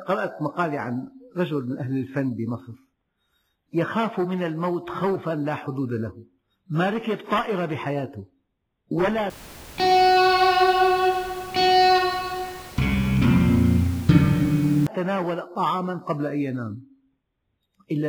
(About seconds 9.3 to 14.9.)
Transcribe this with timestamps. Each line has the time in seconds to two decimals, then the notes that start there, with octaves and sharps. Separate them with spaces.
9.80 F#4
11.56 F#4
12.78 C2 C#3
13.22 F2 A#2 C4
14.09 D3 D#3 F#3 C#4